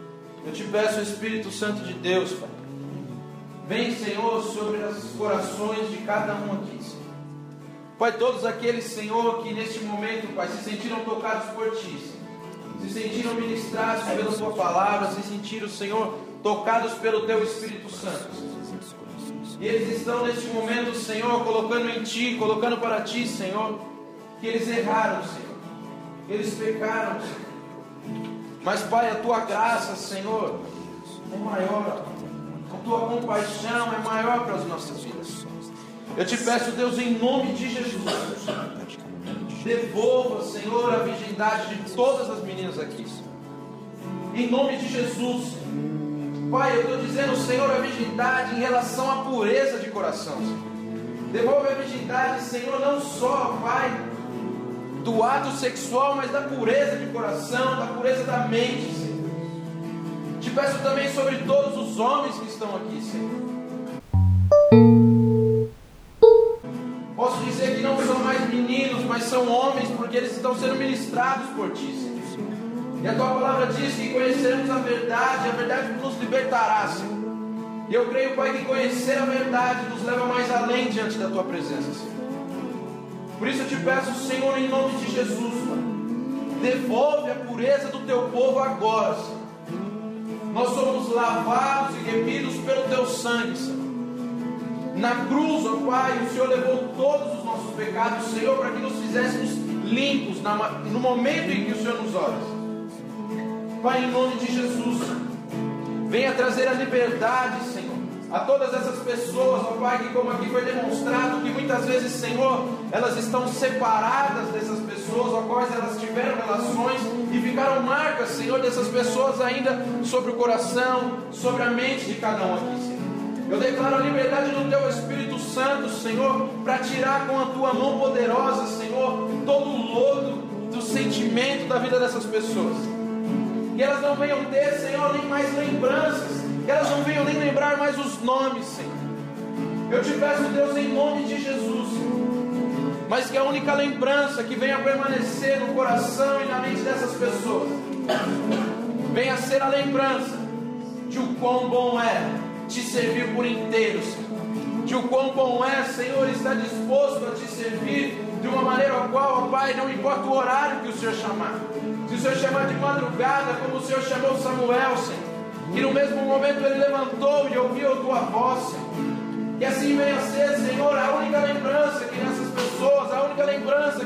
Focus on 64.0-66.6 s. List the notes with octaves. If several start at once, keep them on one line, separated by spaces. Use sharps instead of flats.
F#2
D5
A#2 A#3 A4
A4 A#4